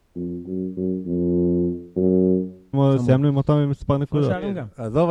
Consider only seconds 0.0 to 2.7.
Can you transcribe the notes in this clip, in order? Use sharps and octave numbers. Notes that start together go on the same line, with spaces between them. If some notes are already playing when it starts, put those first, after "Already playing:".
F2
F#2
F#2
F2
F#2